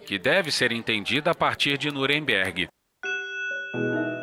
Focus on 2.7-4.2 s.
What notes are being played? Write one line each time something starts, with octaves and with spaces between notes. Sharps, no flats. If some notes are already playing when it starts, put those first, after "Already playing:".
G4 F#5 F#6 E7
C#5
B2 E3 G#3 D#5 G#5
D#4 A#4 E5